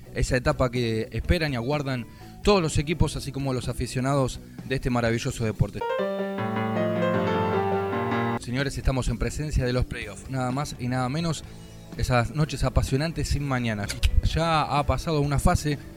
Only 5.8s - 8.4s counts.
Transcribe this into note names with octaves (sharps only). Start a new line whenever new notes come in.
A#4
C5
G3 D5
G3
A2
A2
F3 D#5
F3
C5
G2
A4
G2
G3 G4
G3
A#2
A#2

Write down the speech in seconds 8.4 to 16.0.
Señores, estamos en presencia de los playoffs, nada más y nada menos, esas noches apasionantes sin mañana. Ya ha pasado una fase